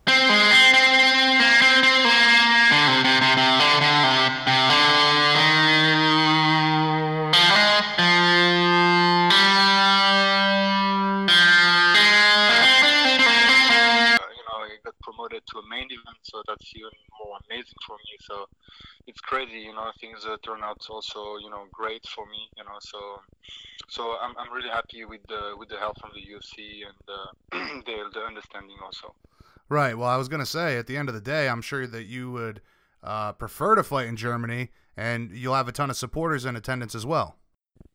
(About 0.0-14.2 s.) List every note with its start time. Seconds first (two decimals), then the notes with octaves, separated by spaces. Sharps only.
0.08 C4
0.29 G#3
0.51 C4
0.74 C4
1.40 A#3
1.62 C4
1.83 C4
2.05 A#3
2.71 D3
2.87 C3
3.04 C3
3.21 C3
3.37 C3
3.60 D3
3.81 D3
4.03 C3
4.47 C3
4.69 D3
5.35 D#3
7.33 F3
7.50 G3
7.55 G#3
7.99 F3
9.30 G3
11.28 F3
11.94 G#3
12.49 A#3
12.61 C4
12.83 D4
13.05 C4
13.19 C4
13.26 A#3
13.49 C4
13.70 A#3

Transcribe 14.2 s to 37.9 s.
you know I got promoted to a main event, so that's even more amazing for me. So it's crazy, you know. Things uh, turn out also you know great for me, you know. So so I'm I'm really happy with the with the help from the UFC and uh, the the understanding also. Right. Well, I was gonna say at the end of the day, I'm sure that you would uh, prefer to fight in Germany, and you'll have a ton of supporters in attendance as well.